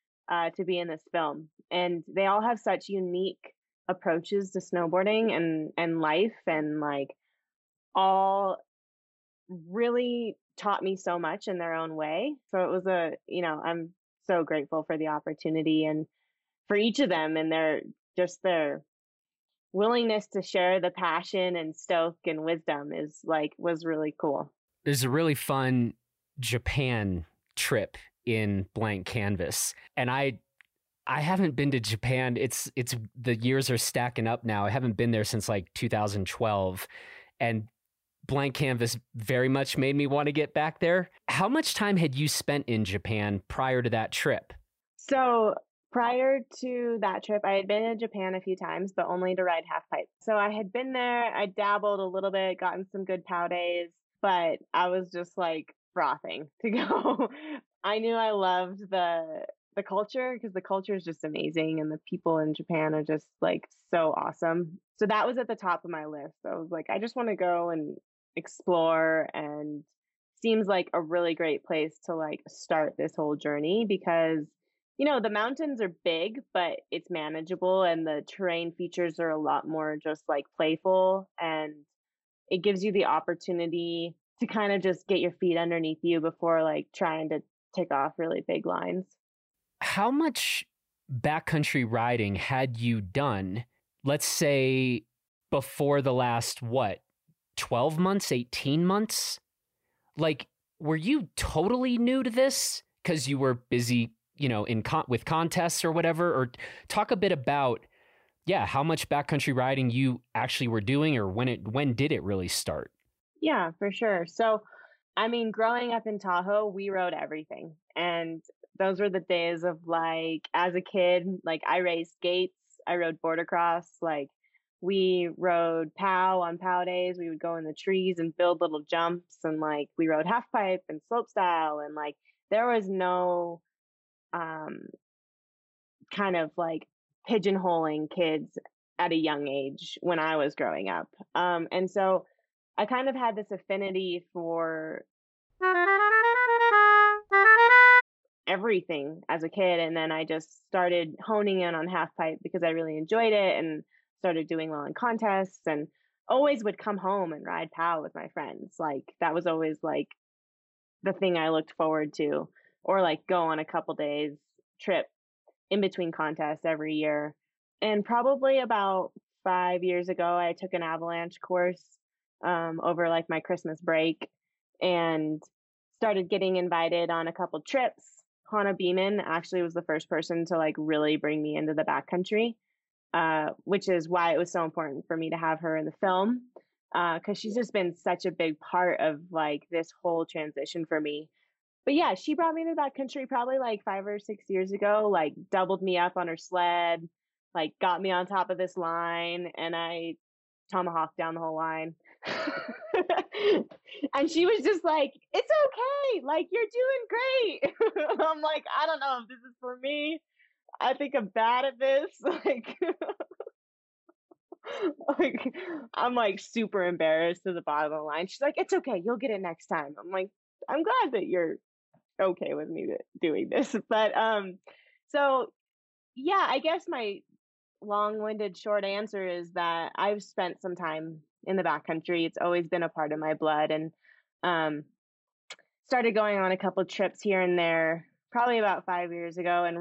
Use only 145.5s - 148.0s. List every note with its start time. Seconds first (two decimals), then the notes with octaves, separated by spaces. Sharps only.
145.62 F#4
145.74 F4
145.86 G4
145.98 G#4
146.11 A4
146.23 A#4
146.35 B4
146.47 A#4
146.59 A#4
146.72 G#4
147.32 G4
147.45 A4
147.57 A#4
147.69 B4